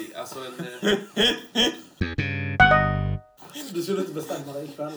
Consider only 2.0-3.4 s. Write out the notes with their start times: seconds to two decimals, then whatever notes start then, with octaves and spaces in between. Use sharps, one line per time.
2.01 E2
2.18 G2 C#3
2.60 G1 G2 F#5
2.71 D#5